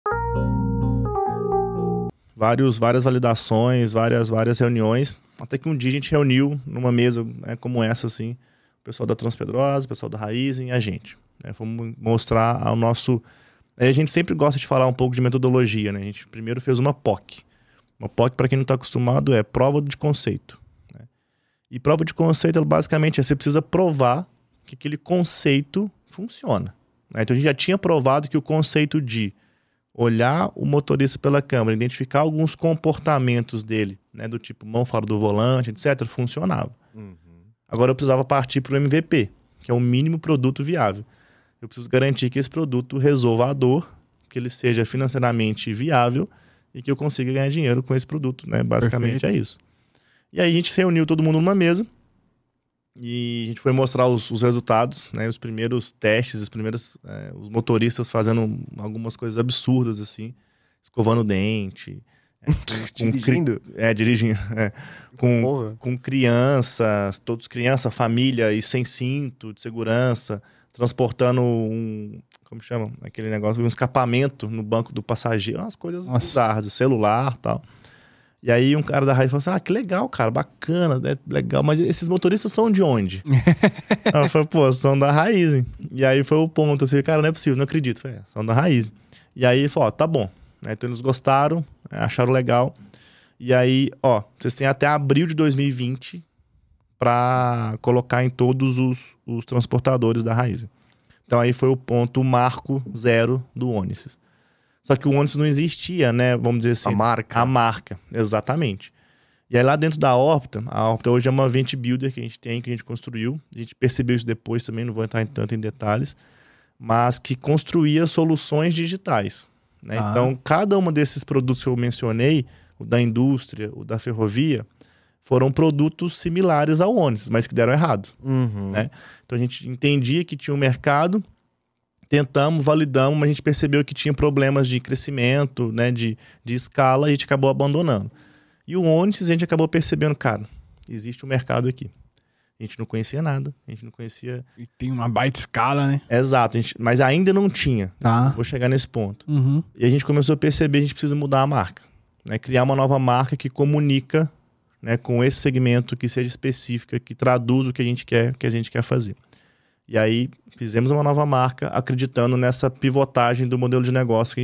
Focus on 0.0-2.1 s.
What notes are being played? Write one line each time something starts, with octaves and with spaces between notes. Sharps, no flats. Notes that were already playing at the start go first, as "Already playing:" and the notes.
G#4
A#1 A#4
A#2 G3 C4
A#1
A#2 G3 C4
A#1 G#4
G4
A#2 F3 A#3 G#4
A#1 G4
A#2 F3 A#3